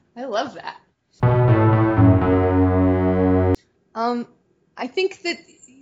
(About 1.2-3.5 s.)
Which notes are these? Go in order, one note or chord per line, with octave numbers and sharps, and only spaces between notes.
B2
A2
A2
F#2
F#2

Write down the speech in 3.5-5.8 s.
Um, I think that